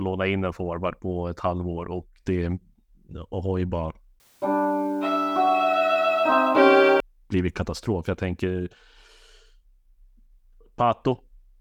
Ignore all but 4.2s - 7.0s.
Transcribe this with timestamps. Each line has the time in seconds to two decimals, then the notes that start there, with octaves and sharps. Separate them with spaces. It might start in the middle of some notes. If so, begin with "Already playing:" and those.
4.42 G3 D4
5.02 E5
5.36 F#4
6.25 C4 D#4
6.55 D#3 C#4 G4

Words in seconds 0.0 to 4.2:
låna in en forward på ett halvår och det och har ju bara